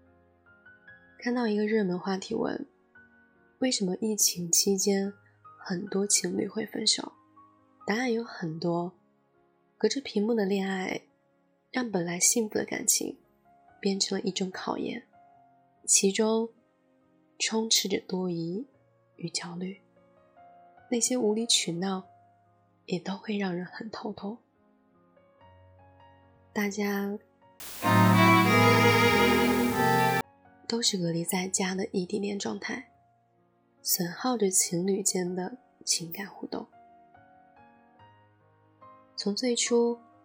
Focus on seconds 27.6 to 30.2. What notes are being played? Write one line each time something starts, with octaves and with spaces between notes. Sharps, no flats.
A2 F#3 A3 C4 D#4 F4
E4 F#4
A2 E3 G#3 B3 G#4 A#4
E2 B2 G#3 C4
C3 F3 A#3 G4 A4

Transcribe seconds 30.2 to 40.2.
都是隔离在家的异地恋状态，损耗着情侣间的情感互动。从最初